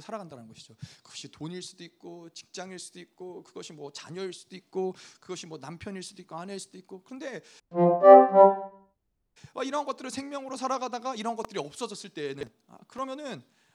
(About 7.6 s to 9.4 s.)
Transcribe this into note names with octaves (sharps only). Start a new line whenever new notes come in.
F3
C4 G4 D5
G3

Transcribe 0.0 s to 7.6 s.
살아간다는 것이죠. 그것이 돈일 수도 있고 직장일 수도 있고 그것이 뭐 자녀일 수도 있고 그것이 뭐 남편일 수도 있고 아내일 수도 있고 그런데